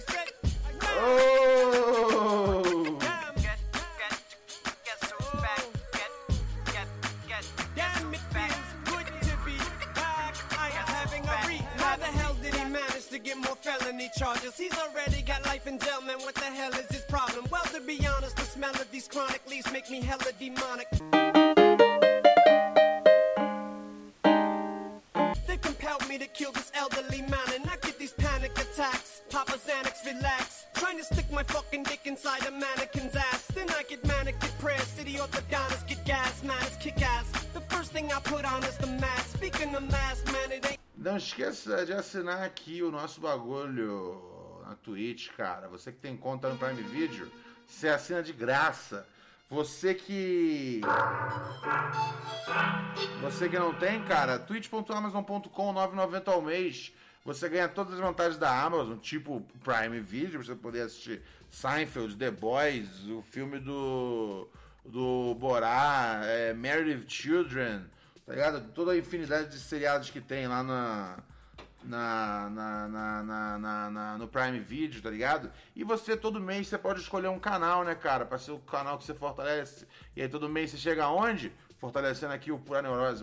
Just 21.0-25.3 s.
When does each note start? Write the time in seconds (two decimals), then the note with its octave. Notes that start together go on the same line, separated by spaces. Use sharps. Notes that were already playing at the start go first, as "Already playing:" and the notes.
Already playing: D#3
21.13 D#4 G4
21.35 D#4 G4
21.57 G#3 D4 F4 G#4
21.79 A#4 D5
22.02 C5 D#5
22.24 D5 F5
22.37 F5
22.46 G#3 D4 D#5 G5
22.76 D#5 G5
23.06 C5 D#5
23.36 G#3 D4
24.24 G#3 D4 D#4 G4
25.15 F3 G#3 D4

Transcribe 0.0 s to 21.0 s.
Oh! Get more felony charges. He's already got life in jail, man. What the hell is his problem? Well, to be honest, the smell of these chronic leaves make me hella demonic.